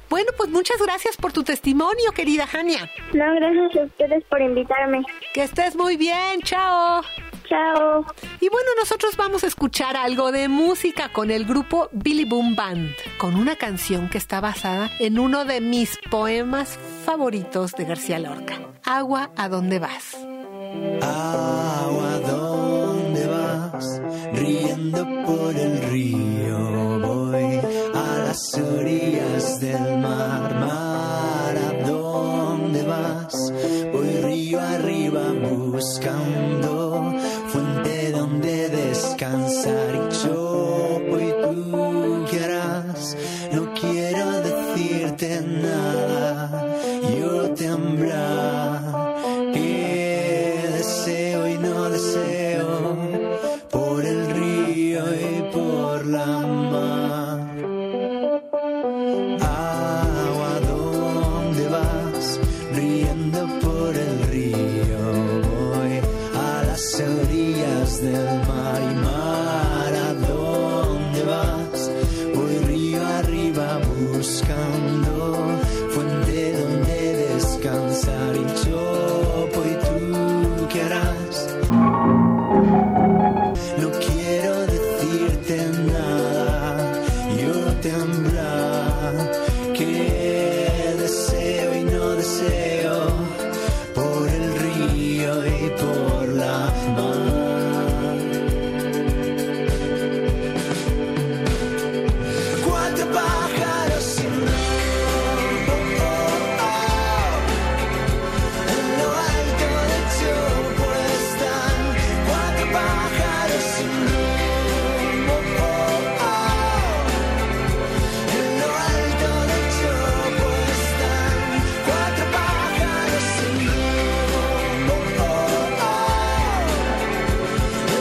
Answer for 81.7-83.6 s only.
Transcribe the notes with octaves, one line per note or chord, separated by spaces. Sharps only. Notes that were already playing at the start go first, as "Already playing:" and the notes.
Already playing: A#1 A#2 F3 C6
C#6
A#5
A#1 A#2 F3 C6
A#5
C#2 C3 F3 G#5
F#5
C#2 C3 F3 F#5
G#5
G#5